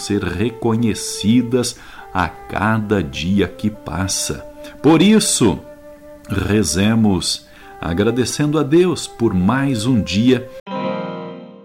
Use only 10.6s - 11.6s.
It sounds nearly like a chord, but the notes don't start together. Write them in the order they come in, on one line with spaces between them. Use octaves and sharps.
G3 C4 D#3 A#2 F3